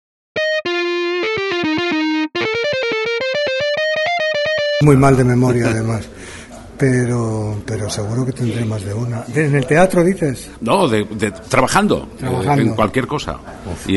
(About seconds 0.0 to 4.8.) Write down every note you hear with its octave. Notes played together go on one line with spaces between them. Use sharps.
D#5
F4
A4
G4
F4
D#4
F4
D#4
F4
A#4
A4
A#4
D5
C5
A#4
A4
A#4
C5
D5
C5
D5
D#5
D#5
F5
D#5
D5
D#5
D5